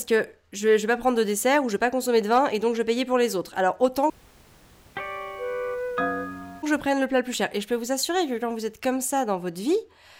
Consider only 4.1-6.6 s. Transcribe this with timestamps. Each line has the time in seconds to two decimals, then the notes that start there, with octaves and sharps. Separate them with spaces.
4.97 G4 C#5 D5
5.39 B4
5.98 F#2 F5 D#6 G#6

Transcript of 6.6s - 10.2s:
que je prenne le plat le plus cher. Et je peux vous assurer que quand vous êtes comme ça dans votre vie,